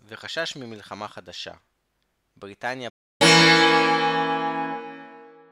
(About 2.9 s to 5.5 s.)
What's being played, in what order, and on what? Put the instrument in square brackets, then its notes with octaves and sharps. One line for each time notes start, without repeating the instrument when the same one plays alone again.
[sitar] E3 A#3 C#4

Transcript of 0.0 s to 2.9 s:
וחשש ממלחמה חדשה. בריטניה